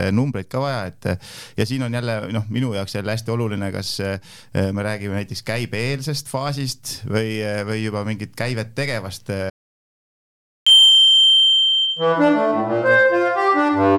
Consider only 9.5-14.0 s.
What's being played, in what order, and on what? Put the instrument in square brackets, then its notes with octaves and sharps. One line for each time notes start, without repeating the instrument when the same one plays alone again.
[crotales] G7
[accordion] E3
D4
A3
A2
A#2
C5
F4
G4
D4
G2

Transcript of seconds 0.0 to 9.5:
eh, numbreid ka vaja, et ja siin on jälle noh, minu jaoks jälle hästi oluline, kas me räägime näiteks käibeeelsest faasist või, või juba mingit käivet tegevast